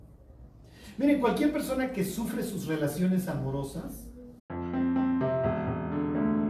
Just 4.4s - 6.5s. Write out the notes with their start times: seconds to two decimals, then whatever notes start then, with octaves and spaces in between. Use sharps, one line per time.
4.50 F2
4.73 C4
4.96 C4
5.21 C3
5.44 E1
5.67 E1
5.92 D3
6.15 D2